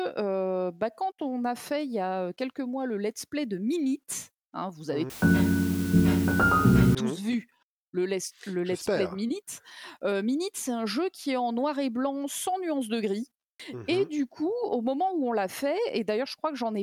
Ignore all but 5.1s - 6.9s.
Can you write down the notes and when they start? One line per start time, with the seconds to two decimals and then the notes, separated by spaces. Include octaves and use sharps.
5.22 F#2 F3 A3 F#6
5.93 F#2 F3 A3
6.28 F#6
6.40 F6
6.51 D#6
6.64 C2 A#2 F#3 A3